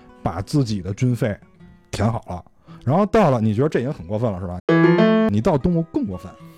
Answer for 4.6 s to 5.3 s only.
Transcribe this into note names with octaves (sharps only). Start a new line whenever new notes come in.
E3
F3
A3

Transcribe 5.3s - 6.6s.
你到东吴更过分，